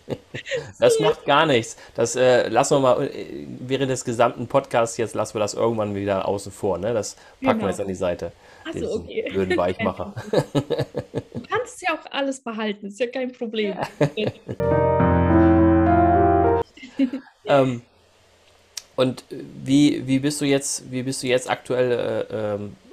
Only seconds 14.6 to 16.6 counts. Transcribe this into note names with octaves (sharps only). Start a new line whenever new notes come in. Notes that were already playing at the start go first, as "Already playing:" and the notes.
Already playing: F2 C3 A#4 D5
D#3 D#4
F2
A2
A2
A2 F4
F4
A2 G4
A#4